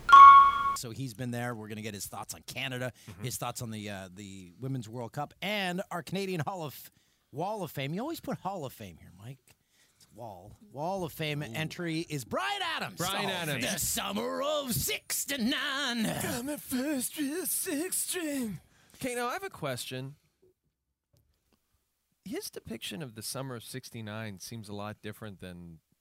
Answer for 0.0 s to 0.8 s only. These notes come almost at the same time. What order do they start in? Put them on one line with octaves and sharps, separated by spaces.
F6 C#6 D6 C#7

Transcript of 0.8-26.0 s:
So he's been there. We're going to get his thoughts on Canada, his thoughts on the uh, the Women's World Cup, and our Canadian Hall of Wall of Fame. You always put Hall of Fame here, Mike. It's Wall Wall of Fame entry is Bryan Adams. Bryan Adams. The summer of '69. I'm at first six string. Okay, now I have a question. His depiction of the summer of '69 seems a lot different than